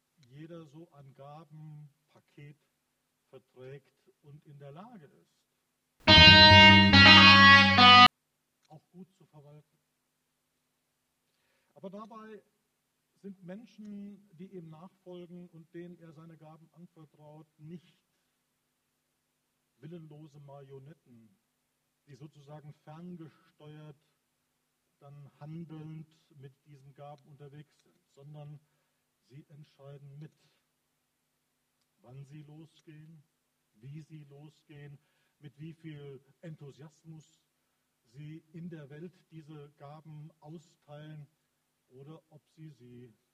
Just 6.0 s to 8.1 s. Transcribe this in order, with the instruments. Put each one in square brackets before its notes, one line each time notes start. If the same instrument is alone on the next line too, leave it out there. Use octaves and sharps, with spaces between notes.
[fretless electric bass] G2 [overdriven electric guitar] D#4
[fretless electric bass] E2
G2
G2
[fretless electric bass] G2 [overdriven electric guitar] C#4
[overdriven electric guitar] D#4
C#4
B3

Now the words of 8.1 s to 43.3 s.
auch gut zu verwalten. Aber dabei sind Menschen, die ihm nachfolgen und denen er seine Gaben anvertraut, nicht willenlose Marionetten, die sozusagen ferngesteuert, dann handelnd mit diesen Gaben unterwegs sind, sondern sie entscheiden mit, wann sie losgehen, wie sie losgehen, mit wie viel Enthusiasmus sie in der Welt diese Gaben austeilen oder ob sie sie